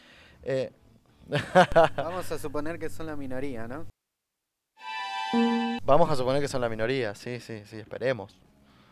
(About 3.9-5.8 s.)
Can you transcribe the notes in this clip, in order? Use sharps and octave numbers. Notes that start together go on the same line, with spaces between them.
G5 A5 B5
A#3